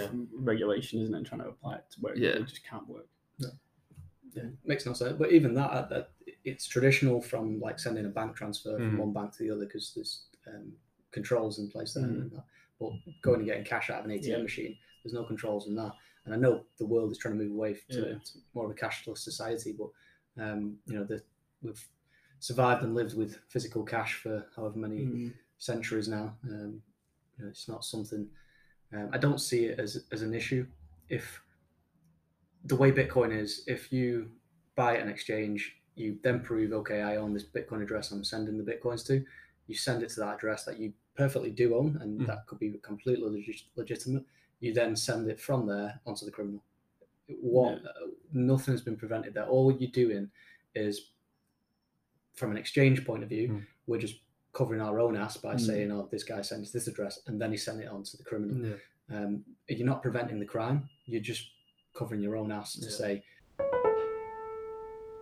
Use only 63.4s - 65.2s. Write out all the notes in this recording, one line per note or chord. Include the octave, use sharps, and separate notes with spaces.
C#5
B4
A4